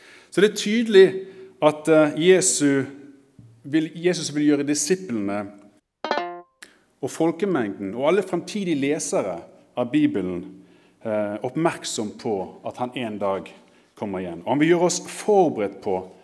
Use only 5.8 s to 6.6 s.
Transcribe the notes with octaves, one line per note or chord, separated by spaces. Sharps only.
D#4
D4
F3